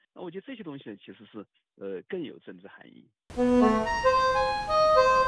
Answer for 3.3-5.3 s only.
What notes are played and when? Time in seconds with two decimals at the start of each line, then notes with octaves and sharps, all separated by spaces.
3.37 B3
3.61 A3
3.86 A#5
4.04 C5
4.35 G#5
4.69 D#5
4.96 C5